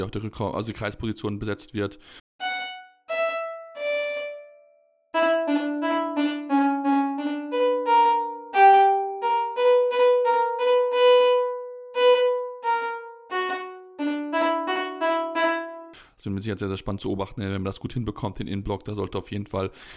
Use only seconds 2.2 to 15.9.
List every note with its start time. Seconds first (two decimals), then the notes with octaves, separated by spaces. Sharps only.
2.41 F#5
3.10 E5
3.78 D5
5.14 E4
5.48 D4
5.82 E4
6.17 D4
6.50 C#4
6.85 C#4
7.18 D4
7.52 B4
7.87 A#4
8.55 G4
9.22 A#4
9.57 B4
9.91 B4
10.25 A#4
10.59 B4
10.93 B4
11.95 B4
12.64 A#4
13.31 F#4
13.99 D4
14.33 E4
14.67 F#4
15.01 E4
15.35 E4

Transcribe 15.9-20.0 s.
Das wird mit Sicherheit sehr, sehr spannend zu beobachten. Wenn man das gut hinbekommt, den Innenblock, da sollte auf jeden Fall